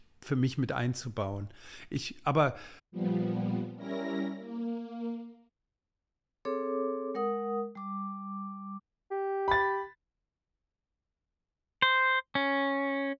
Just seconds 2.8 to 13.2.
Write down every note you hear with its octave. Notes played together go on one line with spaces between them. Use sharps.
A#2 F3 G3 B3
G3 C#4 E4 A#4 A#6
A#3
C4 G#4 A4 C#5 D6
G#3 A#4 F#5 D#6
G3 D6
G4
B5 A6
C5
C#4